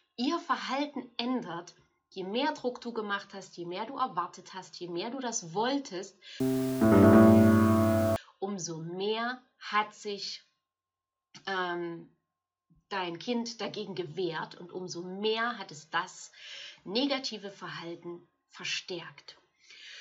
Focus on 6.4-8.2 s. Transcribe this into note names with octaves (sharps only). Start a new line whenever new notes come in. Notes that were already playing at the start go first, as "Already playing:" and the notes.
Already playing: C3
A2
G2
A2
A2